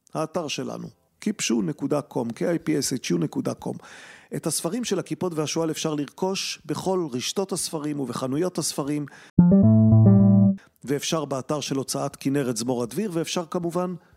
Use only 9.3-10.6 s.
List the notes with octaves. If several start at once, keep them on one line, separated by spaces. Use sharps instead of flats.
F3
G3
A2 A3
A2
G3
A2